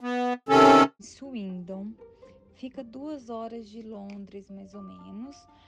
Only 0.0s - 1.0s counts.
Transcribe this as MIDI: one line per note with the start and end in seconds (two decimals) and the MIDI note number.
0.01 0.33 59
0.49 0.83 48
0.49 0.83 51
0.49 0.83 61
0.49 0.83 69